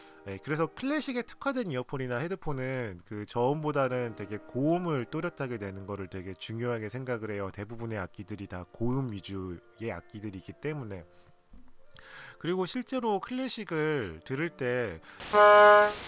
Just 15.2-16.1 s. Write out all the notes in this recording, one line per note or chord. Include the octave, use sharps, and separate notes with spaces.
G#3